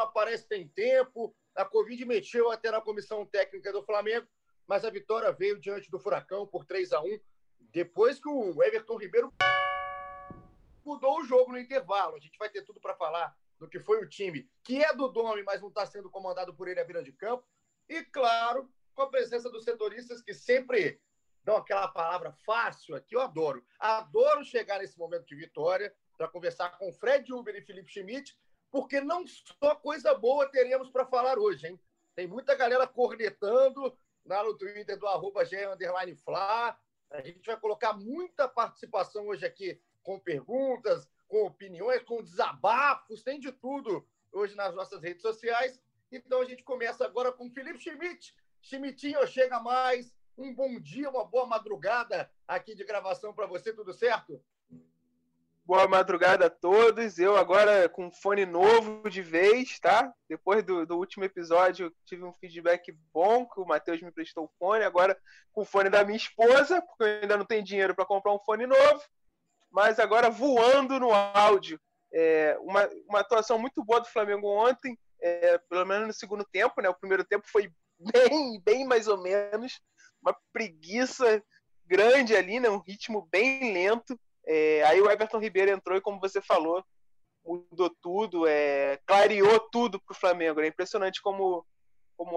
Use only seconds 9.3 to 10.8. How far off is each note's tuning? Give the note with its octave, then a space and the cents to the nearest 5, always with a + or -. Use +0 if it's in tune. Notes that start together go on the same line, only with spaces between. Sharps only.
C#5 +40 F#5 +0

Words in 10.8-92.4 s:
mudou o jogo no intervalo. A gente vai ter tudo para falar do que foi o time, que é do Domi, mas não está sendo comandado por ele a beira de campo. E, claro, com a presença dos setoristas que sempre dão aquela palavra fácil aqui, eu adoro. Adoro chegar nesse momento de vitória para conversar com Fred Uber e Felipe Schmidt, porque não só coisa boa teremos para falar hoje, hein? Tem muita galera cornetando lá no Twitter do arroba Fla. A gente vai colocar muita participação hoje aqui com perguntas, com opiniões, com desabafos, tem de tudo hoje nas nossas redes sociais. Então a gente começa agora com Felipe Schmidt. Schmidtinho, chega mais. Um bom dia, uma boa madrugada aqui de gravação para você, tudo certo? Boa madrugada a todos. Eu agora com fone novo de vez, tá? Depois do, do último episódio, tive um feedback bom que o Matheus me prestou o fone. Agora com o fone da minha esposa, porque eu ainda não tenho dinheiro para comprar um fone novo mas agora voando no áudio. É, uma, uma atuação muito boa do Flamengo ontem, é, pelo menos no segundo tempo, né? O primeiro tempo foi bem, bem mais ou menos, uma preguiça grande ali, né? Um ritmo bem lento. É, aí o Everton Ribeiro entrou e, como você falou, mudou tudo, é, clareou tudo para o Flamengo. É impressionante como, como